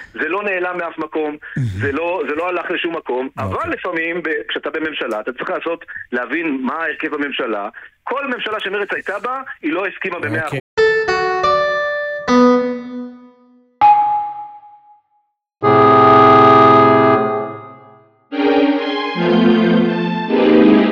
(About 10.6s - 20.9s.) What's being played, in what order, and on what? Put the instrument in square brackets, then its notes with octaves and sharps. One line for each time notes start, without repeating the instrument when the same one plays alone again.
[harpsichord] A4
F#4
D5
B3
[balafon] G#5
[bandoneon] A2 C3 G#4
[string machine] C#4 D4 G#4 A#4 G5
G#5 C6
F3 A3 B3 F4 G6
A5
A#3 C4 D#4 G4 G#4 B4
G#3 D#4 E4 G4 G#4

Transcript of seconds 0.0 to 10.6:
זה לא נעלם מאף מקום, זה לא, זה לא הלך לשום מקום, אבל לפעמים ב- כשאתה בממשלה אתה צריך לעשות, להבין מה הרכב הממשלה. כל ממשלה שמרצ הייתה בה, היא לא הסכימה במאה אוקיי.